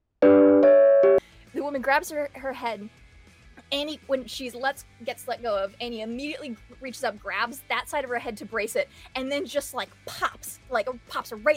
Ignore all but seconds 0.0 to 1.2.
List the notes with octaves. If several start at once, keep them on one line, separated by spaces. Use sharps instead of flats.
D4 G4 B4 D5
C#5 E5
G4